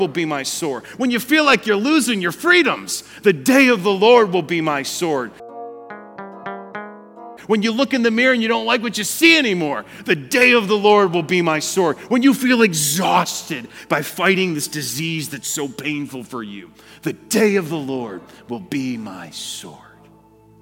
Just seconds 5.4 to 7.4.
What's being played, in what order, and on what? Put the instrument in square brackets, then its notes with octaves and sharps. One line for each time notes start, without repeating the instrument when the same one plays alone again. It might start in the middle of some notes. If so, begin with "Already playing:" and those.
Already playing: [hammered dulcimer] A#2
A#3 C#4
[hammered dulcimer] E3 [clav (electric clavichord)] G#3
[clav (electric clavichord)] G3
[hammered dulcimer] A#3 E4 G#4
[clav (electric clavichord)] G3
[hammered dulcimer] E3 [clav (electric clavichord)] G#3
[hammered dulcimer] A#3 E4 G#4